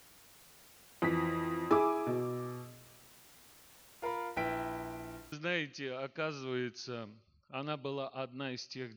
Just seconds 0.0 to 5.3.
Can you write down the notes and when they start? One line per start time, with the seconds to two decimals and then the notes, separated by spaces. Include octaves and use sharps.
1.02 F2 E3 B6
1.71 E4 G#4 G#5 D6 E6
2.07 B2
4.02 F4 A#4 F5 B5
4.36 A#1 E4 B4 G5 B6 D7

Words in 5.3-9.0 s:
знаете, оказывается, она была одна из тех